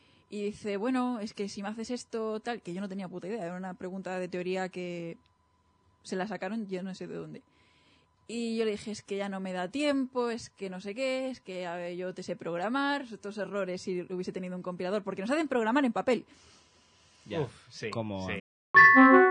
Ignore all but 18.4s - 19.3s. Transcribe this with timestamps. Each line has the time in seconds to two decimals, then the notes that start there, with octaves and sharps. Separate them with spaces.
18.74 C#6 A6 B6
18.96 C4
19.13 F#4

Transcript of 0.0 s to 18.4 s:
Y dice, bueno, es que si me haces esto, tal, que yo no tenía puta idea, era una pregunta de teoría que se la sacaron yo no sé de dónde. Y yo le dije, es que ya no me da tiempo, es que no sé qué, es que a ver, yo te sé programar, estos errores si hubiese tenido un compilador, porque nos hacen programar en papel. Ya. Uf, sí, Como- sí.